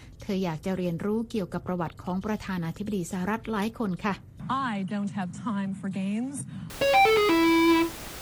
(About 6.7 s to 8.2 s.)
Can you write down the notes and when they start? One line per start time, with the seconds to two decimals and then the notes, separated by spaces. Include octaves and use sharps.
6.82 C#5
6.93 G5
7.05 A4
7.17 G#4
7.29 E4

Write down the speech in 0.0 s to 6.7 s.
เธออยากจะเรียนรู้เกี่ยวกับประวัติของประธานาธิบดีสหรัฐหลายคนค่ะ I don't have time for games.